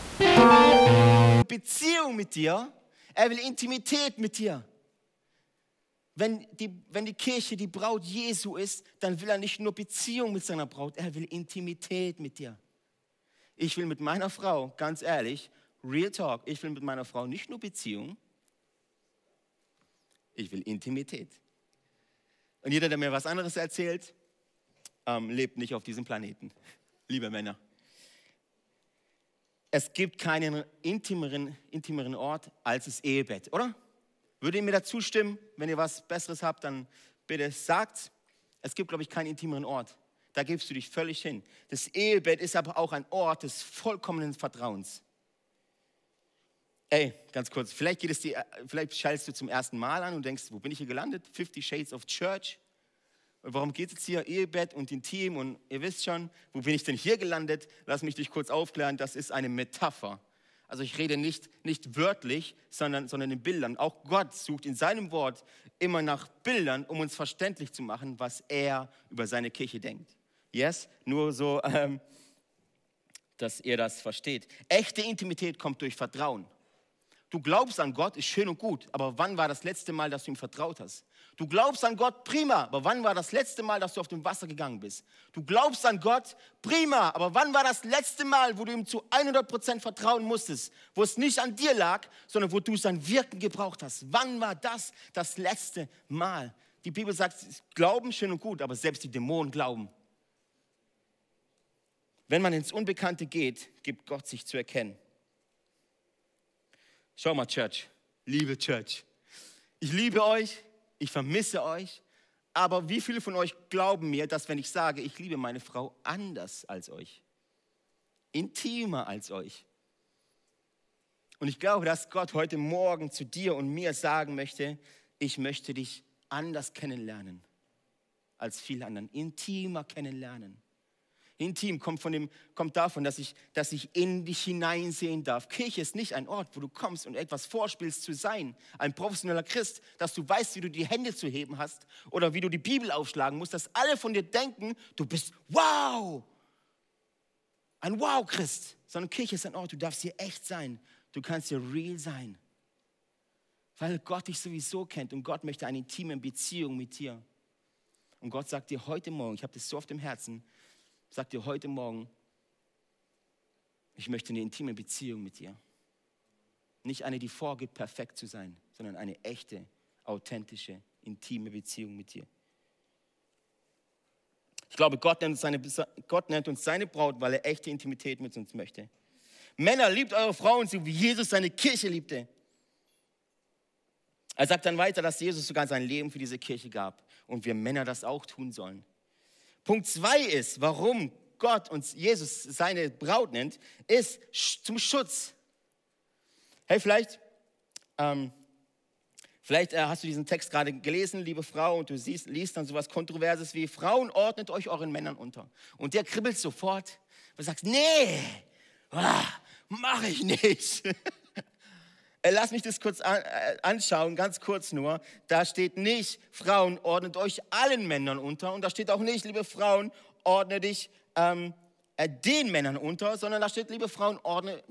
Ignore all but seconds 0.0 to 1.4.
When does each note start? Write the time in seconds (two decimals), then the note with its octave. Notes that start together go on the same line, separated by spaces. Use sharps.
0.21 F4 G4
0.36 A#3 B3
0.51 D5 A5
0.73 G5
0.86 A#2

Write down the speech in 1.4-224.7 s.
Beziehung mit dir, er will Intimität mit dir. Wenn die, wenn die Kirche die Braut Jesu ist, dann will er nicht nur Beziehung mit seiner Braut, er will Intimität mit dir. Ich will mit meiner Frau, ganz ehrlich, Real Talk, ich will mit meiner Frau nicht nur Beziehung, ich will Intimität. Und jeder, der mir was anderes erzählt, ähm, lebt nicht auf diesem Planeten. Liebe Männer. Es gibt keinen intimeren, intimeren Ort als das Ehebett, oder? Würde ihr mir dazu stimmen? Wenn ihr was Besseres habt, dann bitte sagt. Es gibt, glaube ich, keinen intimeren Ort. Da gibst du dich völlig hin. Das Ehebett ist aber auch ein Ort des vollkommenen Vertrauens. Ey, ganz kurz, vielleicht geht es dir, vielleicht schaltest du zum ersten Mal an und denkst, wo bin ich hier gelandet? 50 Shades of Church. Warum geht es hier? Ehebett und Intim und ihr wisst schon, wo bin ich denn hier gelandet? Lass mich dich kurz aufklären, das ist eine Metapher. Also ich rede nicht, nicht wörtlich, sondern, sondern in Bildern. Auch Gott sucht in seinem Wort immer nach Bildern, um uns verständlich zu machen, was er über seine Kirche denkt. Yes? Nur so, ähm, dass ihr das versteht. Echte Intimität kommt durch Vertrauen. Du glaubst an Gott, ist schön und gut, aber wann war das letzte Mal, dass du ihm vertraut hast? Du glaubst an Gott, prima, aber wann war das letzte Mal, dass du auf dem Wasser gegangen bist? Du glaubst an Gott, prima, aber wann war das letzte Mal, wo du ihm zu 100% vertrauen musstest, wo es nicht an dir lag, sondern wo du sein Wirken gebraucht hast? Wann war das das letzte Mal? Die Bibel sagt, Glauben schön und gut, aber selbst die Dämonen glauben. Wenn man ins Unbekannte geht, gibt Gott sich zu erkennen. Schau mal, Church, liebe Church, ich liebe euch, ich vermisse euch, aber wie viele von euch glauben mir, dass wenn ich sage, ich liebe meine Frau anders als euch, intimer als euch? Und ich glaube, dass Gott heute Morgen zu dir und mir sagen möchte, ich möchte dich anders kennenlernen als viele anderen, intimer kennenlernen. Intim kommt, von dem, kommt davon, dass ich, dass ich in dich hineinsehen darf. Kirche ist nicht ein Ort, wo du kommst und etwas vorspielst zu sein. Ein professioneller Christ, dass du weißt, wie du die Hände zu heben hast oder wie du die Bibel aufschlagen musst, dass alle von dir denken, du bist wow. Ein Wow-Christ. Sondern Kirche ist ein Ort, du darfst hier echt sein. Du kannst hier real sein. Weil Gott dich sowieso kennt und Gott möchte eine intime Beziehung mit dir. Und Gott sagt dir heute Morgen, ich habe das so auf dem Herzen, sagt dir heute Morgen, ich möchte eine intime Beziehung mit dir. Nicht eine, die vorgibt, perfekt zu sein, sondern eine echte, authentische, intime Beziehung mit dir. Ich glaube, Gott nennt, seine, Gott nennt uns seine Braut, weil er echte Intimität mit uns möchte. Männer, liebt eure Frauen so, wie Jesus seine Kirche liebte. Er sagt dann weiter, dass Jesus sogar sein Leben für diese Kirche gab und wir Männer das auch tun sollen. Punkt zwei ist, warum Gott uns Jesus seine Braut nennt, ist zum Schutz. Hey, vielleicht, ähm, vielleicht äh, hast du diesen Text gerade gelesen, liebe Frau, und du siehst, liest dann sowas Kontroverses wie, Frauen ordnet euch euren Männern unter. Und der kribbelt sofort, du sagst, nee, ah, mach ich nicht. Äh, lass mich das kurz äh, anschauen, ganz kurz nur. Da steht nicht, Frauen, ordnet euch allen Männern unter. Und da steht auch nicht, liebe Frauen, ordne dich ähm, äh, den Männern unter, sondern da steht, liebe Frauen, ordne